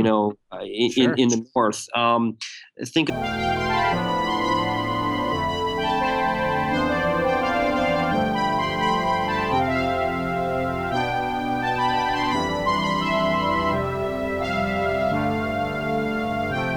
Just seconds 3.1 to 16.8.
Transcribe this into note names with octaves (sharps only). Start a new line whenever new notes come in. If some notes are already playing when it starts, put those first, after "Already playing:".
Already playing: E2 B2 A3 G5
F5
G5
C6
A5
B5
A2 F3 B3 D4 B5
B5
B5
C6
B5
F2 D3 A3 B5
B5
B5
G5
A5
C5
F2 E3 B3 D4 C5
D5
G5
F5
F5
F5
F5
G2 D3 F3 A3 G5
B5
C6
B5
B5
A5
F2 C3 F3 C4 G5
F5
E5
F5
B2 B3 D4 G5
A5
B5
B5
C6
F2 E3 G3 D4 B5
B5
C6
B5
E5
F2 C3 G3
F5
G2 D3 A3
C3 F3 A3 G5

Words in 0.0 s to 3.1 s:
hmm. know, uh, in, sure. in, in, the north. Um, think